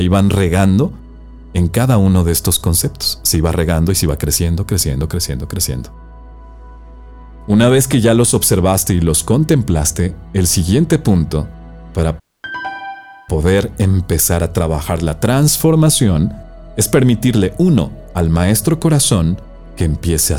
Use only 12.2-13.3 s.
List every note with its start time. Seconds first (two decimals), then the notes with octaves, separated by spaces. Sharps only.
12.44 G6
12.54 B5
12.65 G5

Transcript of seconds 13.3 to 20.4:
poder empezar a trabajar la transformación es permitirle, uno, al maestro corazón que empiece a